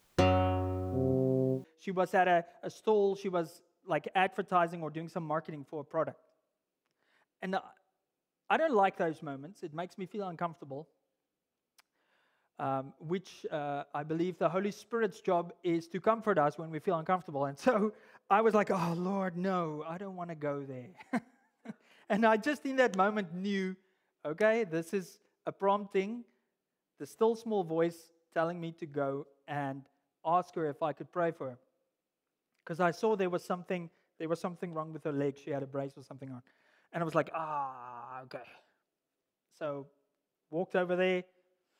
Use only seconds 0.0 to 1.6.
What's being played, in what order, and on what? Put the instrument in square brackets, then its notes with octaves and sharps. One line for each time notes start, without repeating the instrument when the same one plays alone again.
[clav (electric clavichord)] F#2 [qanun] F#3
[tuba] C3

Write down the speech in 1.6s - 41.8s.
She was at a, a stall. She was like advertising or doing some marketing for a product. And I don't like those moments. It makes me feel uncomfortable, um, which uh, I believe the Holy Spirit's job is to comfort us when we feel uncomfortable. And so I was like, oh, Lord, no, I don't want to go there. and I just in that moment knew, okay, this is a prompting, the still small voice telling me to go and ask her if I could pray for her because I saw there was something there was something wrong with her leg. She had a brace or something on, and I was like, ah, okay. So walked over there,